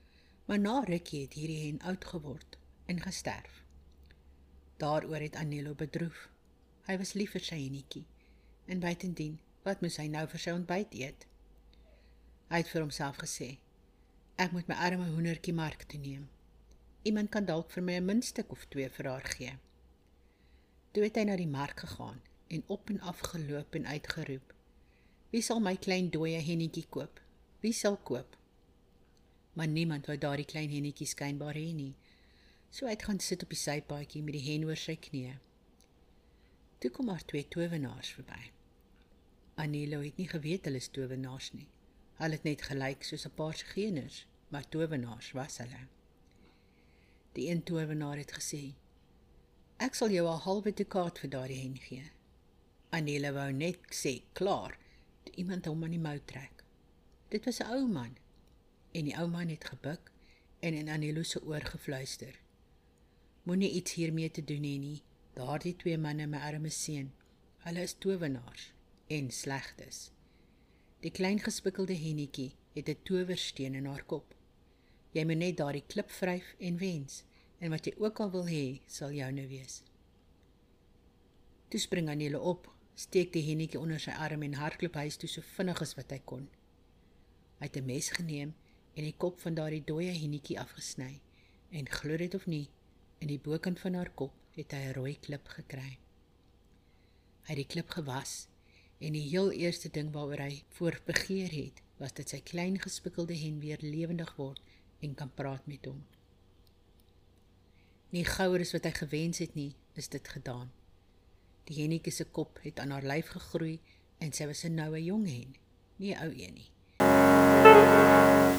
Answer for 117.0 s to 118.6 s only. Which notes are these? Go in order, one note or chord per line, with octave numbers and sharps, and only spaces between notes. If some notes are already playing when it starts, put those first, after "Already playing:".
Already playing: F#2 C#3 G#3
A4
G#4